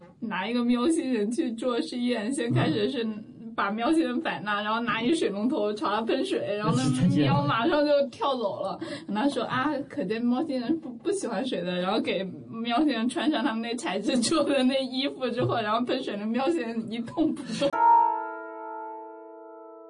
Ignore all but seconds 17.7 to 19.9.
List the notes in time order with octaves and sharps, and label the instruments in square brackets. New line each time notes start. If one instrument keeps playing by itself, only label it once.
[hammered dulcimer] E4 A4 A#4 E5